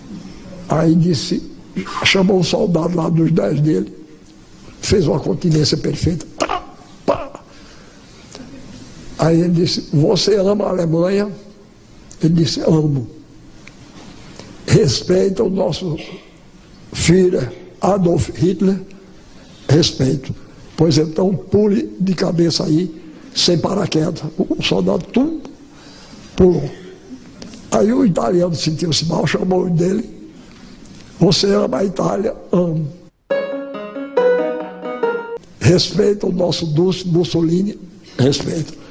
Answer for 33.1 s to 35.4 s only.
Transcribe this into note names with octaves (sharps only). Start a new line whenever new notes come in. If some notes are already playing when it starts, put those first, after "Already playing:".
G#3 C#5
C#4
G#3
C#4
F#3 B4
B3 D#4
F#3
B3 D#4
G#3 A#4